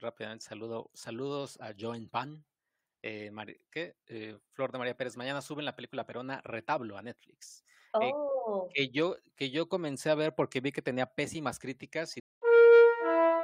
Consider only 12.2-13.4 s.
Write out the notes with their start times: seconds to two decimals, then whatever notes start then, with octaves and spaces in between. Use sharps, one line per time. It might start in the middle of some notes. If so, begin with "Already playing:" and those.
12.44 A#4
13.02 E4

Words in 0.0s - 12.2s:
Rápidamente saludo, saludos a Joen Pan. Eh, ¿qué? Eh, Flor de María Pérez. Mañana suben la película peruana Retablo a Netflix. eh, Oh, Que yo, que yo comencé a ver porque vi que tenía pésimas críticas y